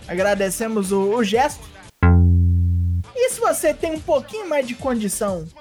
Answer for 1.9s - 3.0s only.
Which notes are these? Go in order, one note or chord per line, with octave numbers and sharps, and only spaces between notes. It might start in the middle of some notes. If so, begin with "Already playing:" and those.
F2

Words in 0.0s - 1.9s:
Agradecemos o, o gesto.